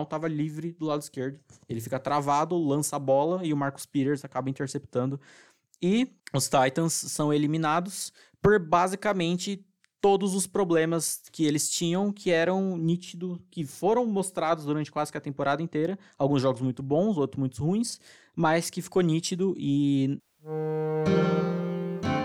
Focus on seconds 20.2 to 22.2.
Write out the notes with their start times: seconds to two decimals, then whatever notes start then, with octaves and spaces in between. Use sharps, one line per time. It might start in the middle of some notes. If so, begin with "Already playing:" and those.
20.42 D#3
21.06 F3 G3
22.03 D3 A3 C4